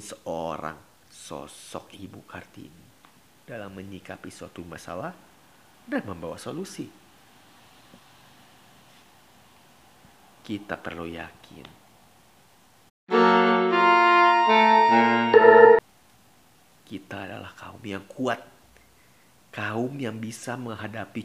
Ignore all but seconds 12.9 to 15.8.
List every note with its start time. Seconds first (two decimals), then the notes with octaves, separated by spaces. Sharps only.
13.11 F#3 A#3 A4
13.72 F4 A#5
14.47 A3
14.90 A#2
15.34 A2 A4 A#4